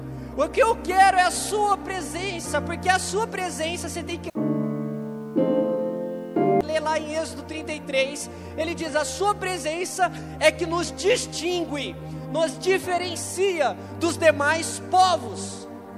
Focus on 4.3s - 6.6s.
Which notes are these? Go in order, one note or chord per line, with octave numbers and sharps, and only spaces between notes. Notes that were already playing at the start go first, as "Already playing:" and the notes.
D3 A3 D#4
F3 A3 C4 D#4
D3 G3 A#3 F4